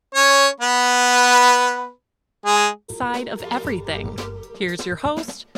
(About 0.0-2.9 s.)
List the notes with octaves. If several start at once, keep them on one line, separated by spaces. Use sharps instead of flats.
C#4 C#5
B3 B4
G#3 G#4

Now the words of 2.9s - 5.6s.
side of everything. Here's your host,